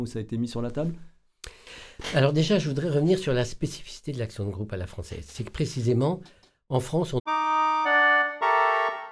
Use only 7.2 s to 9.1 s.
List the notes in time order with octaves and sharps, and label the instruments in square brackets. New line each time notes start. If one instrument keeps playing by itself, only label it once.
[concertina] D#4 D6
D4 D5 F#5
G4 A4 A#4 E5 A#5 C#6